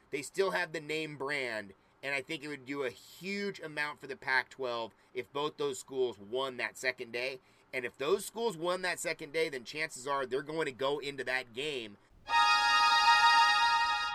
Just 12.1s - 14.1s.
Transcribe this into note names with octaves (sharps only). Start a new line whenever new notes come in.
G#5 A#5 D#6 F6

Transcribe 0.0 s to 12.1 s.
they still have the name brand. And I think it would do a huge amount for the Pac 12 if both those schools won that second day. And if those schools won that second day, then chances are they're going to go into that game